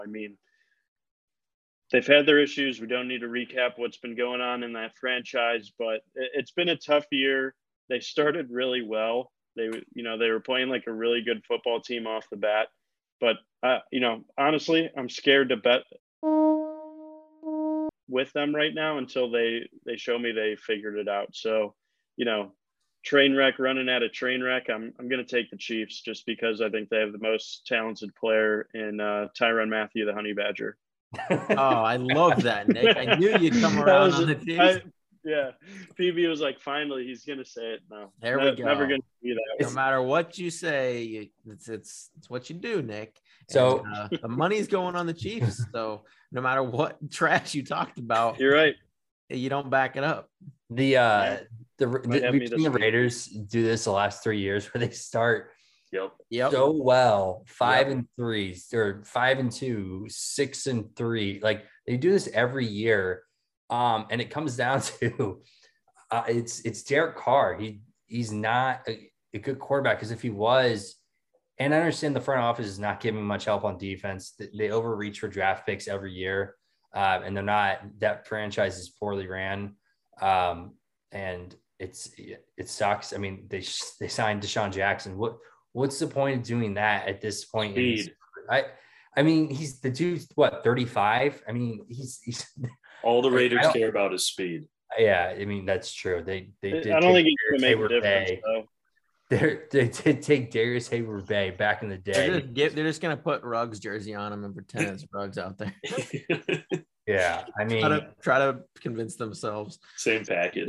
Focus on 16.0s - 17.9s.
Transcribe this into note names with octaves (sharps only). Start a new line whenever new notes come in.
D#4
D#4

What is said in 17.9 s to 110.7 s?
with them right now until they they show me they figured it out. So, you know, train wreck running at a train wreck. I'm I'm going to take the Chiefs just because I think they have the most talented player in uh, Tyrann Mathieu, the Honey Badger. oh, I love that, Nick. I knew you'd come around was- on the Chiefs. I- yeah, PB was like, finally, he's going to say it now. There we Ne- go. Never going to be that. no matter what you say, it's it's it's what you do, Nick. So- And, uh, the money's going on the Chiefs. So no matter what trash you talked about, You're right. you don't back it up. The uh Yeah. the, Might the we've seen the week. Raiders do this the last three years where they start yep. Yep. so well, five Yep. and three, or five and two, six and three. Like they do this every year. Um, and it comes down to uh, it's it's Derek Carr. He he's not a, a good quarterback because if he was, and I understand the front office is not giving much help on defense. They- overreach for draft picks every year, uh, and they're not. That franchise is poorly ran, um, and it's it sucks. I mean, they they signed DeSean Jackson. What what's the point of doing that at this point? I I mean, he's the dude's what thirty five. I mean, he's he's All the Raiders care about is speed. yeah. I mean, that's true. They they did. I did. don't take think he's Darius going to make a Hayward difference, Bay. though. They're, they did take Darrius Heyward-Bey back in the They're day. just, give, they're just gonna put Ruggs jersey on him and pretend it's Ruggs out there. Yeah, I mean, try to try to convince themselves Same package.